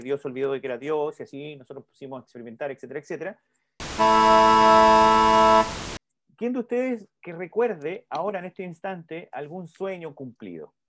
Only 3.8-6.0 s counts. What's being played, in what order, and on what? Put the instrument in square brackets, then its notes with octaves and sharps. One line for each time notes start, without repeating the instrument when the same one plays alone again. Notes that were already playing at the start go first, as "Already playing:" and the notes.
[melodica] A3 E4